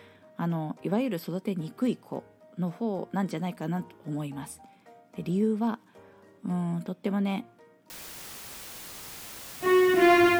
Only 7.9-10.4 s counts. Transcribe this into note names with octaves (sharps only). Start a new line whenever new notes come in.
F#4
F4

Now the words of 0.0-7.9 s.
あのいわゆる育てにくい子の方なんじゃないかなと思います。で理由はうんとってもね